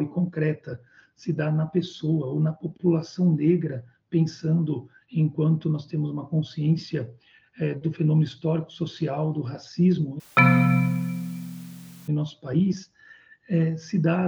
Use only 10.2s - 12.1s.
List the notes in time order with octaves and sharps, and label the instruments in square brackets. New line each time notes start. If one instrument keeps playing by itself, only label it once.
[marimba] C3 F3 B3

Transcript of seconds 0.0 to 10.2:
e concreta, se dá na pessoa ou na população negra, pensando enquanto nós temos uma consciência é, do fenômeno histórico social do racismo